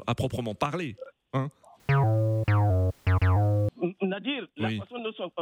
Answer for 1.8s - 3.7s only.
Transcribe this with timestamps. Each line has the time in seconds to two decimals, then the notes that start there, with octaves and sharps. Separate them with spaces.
1.89 C#3
2.03 A2
2.48 G#2
2.70 F#2
3.07 F#2
3.22 F#2
3.36 G#2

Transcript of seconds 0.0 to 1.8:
à proprement parler. Hein